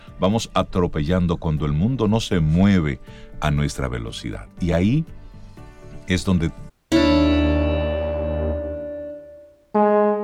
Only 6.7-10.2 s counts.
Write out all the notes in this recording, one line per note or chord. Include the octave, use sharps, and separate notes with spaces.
D#2 C#4 D4 E4
G#3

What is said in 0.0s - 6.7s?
Vamos atropellando cuando el mundo no se mueve a nuestra velocidad. Y ahí es donde